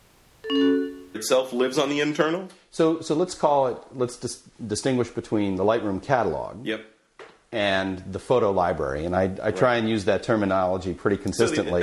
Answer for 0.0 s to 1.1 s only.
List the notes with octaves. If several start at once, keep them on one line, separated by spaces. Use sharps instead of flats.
A4
C#4
A4
F#4